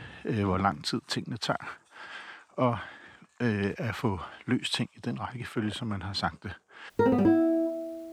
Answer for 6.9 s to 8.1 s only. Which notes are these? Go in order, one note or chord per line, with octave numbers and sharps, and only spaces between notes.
A#4
C4
B3
G3
E4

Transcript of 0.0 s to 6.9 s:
øh, hvor lang tid tingene tager, og øh, at få løst ting i den rækkefølge, som man har sagt det.